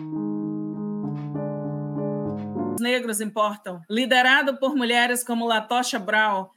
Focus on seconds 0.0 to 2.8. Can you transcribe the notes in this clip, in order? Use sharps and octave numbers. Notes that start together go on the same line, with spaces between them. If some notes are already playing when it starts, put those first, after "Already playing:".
Already playing: D#3
G#3 D#4
D#3
G#3 D#4
D3
G#3 D4 G#4 D5
D3
G#3 D4 G#4 D5
G#2
F#3 A#3 D4 F4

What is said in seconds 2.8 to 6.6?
Negros Importam, liderado por mulheres como Latosha Brown,